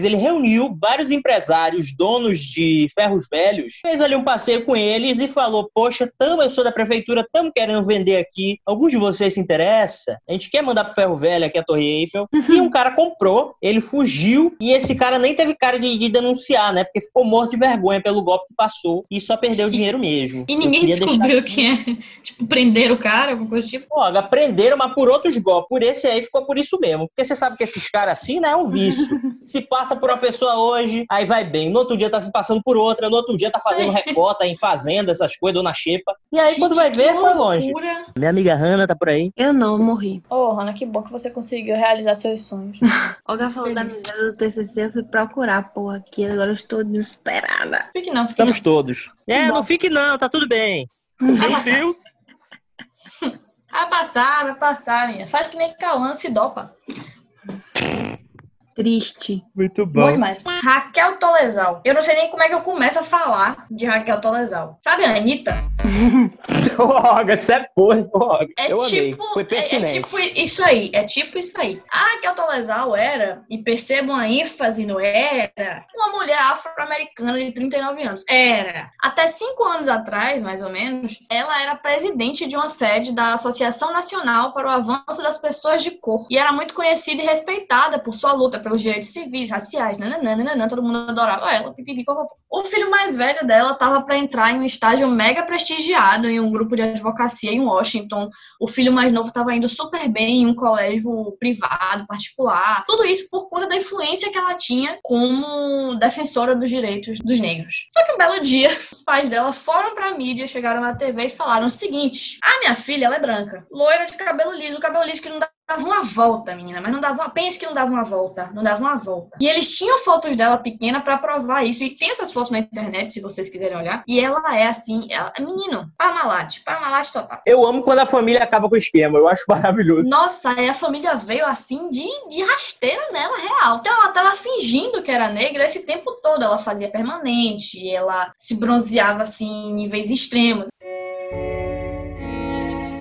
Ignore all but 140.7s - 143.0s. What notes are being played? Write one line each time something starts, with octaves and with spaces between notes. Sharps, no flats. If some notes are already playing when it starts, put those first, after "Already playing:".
F#4 C#5
G1 E2 D4 F#4 A4
E3 A#3 C#4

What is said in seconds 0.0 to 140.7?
Ele reuniu vários empresários, donos de ferros velhos, fez ali um passeio com eles e falou: Poxa, tamo, eu sou da prefeitura, estamos querendo vender aqui. Algum de vocês se interessa? A gente quer mandar pro ferro velho aqui a Torre Eiffel. E um cara comprou, ele fugiu e esse cara nem teve cara de, de denunciar, né? Porque ficou morto de vergonha pelo golpe que passou e só perdeu o dinheiro mesmo. E ninguém queria deixar descobriu quem é. Tipo, prenderam o cara, alguma coisa tipo. Pô, aprenderam, mas por outros golpes. Por esse aí ficou por isso mesmo. Porque você sabe que esses caras assim, né, é um vício. Se passa por uma pessoa hoje, aí vai bem. No outro dia tá se passando por outra, no outro dia tá fazendo recota em fazenda, essas coisas, dona Xepa. E aí quando vai Gente, ver, que foi longe. Minha amiga Hanna tá por aí. Eu não, morri. Ô, Rana, que bom que você conseguiu realizar seus sonhos. Olga falou da miséria do TCC, eu fui procurar porra aqui, agora eu estou desesperada. Fique não, fique não. Estamos todos. É, não Nossa. fique não, tá tudo bem. Meu. Deus. Vai passar, vai passar, minha. Faz que nem Cauã, se dopa. Triste. Muito Bom demais. Raquel Tolesal. Eu não sei nem como é que eu começo a falar de Raquel Tolesal. Sabe a Anitta? Olga, isso é porra, Olga. É Eu amei. tipo, Foi é, é pertinente. tipo isso aí, é tipo isso aí. A Raquel Tolesal era, e percebam a ênfase no era, uma mulher afro-americana de 39 anos. Era. Até cinco anos atrás, mais ou menos, ela era presidente de uma sede da Associação Nacional para o Avanço das Pessoas de Cor. E era muito conhecida e respeitada por sua luta pelos direitos civis, raciais, nananã, nananã, todo mundo adorava ela. pipipi. O filho mais velho dela estava para entrar em um estágio mega prestigiado em um grupo de advocacia em Washington. O filho mais novo estava indo super bem em um colégio privado, particular. Tudo isso por conta da influência que ela tinha como defensora dos direitos dos negros. Só que um belo dia, os pais dela foram pra mídia, chegaram na TV e falaram o seguinte: A minha filha, ela é branca, loira de cabelo liso, cabelo liso que não dá dava uma volta, menina, mas não dava uma... Pense que não dava uma volta, não dava uma volta. E eles tinham fotos dela pequena pra provar isso, e tem essas fotos na internet, se vocês quiserem olhar, e ela é assim, ela... menino, Parmalat, Parmalat total. Eu amo quando a família acaba com o esquema. Eu acho maravilhoso. Nossa, aí a família veio assim de, de rasteira nela, real. Então ela tava fingindo que era negra esse tempo todo. Ela fazia permanente, ela se bronzeava assim em níveis extremos.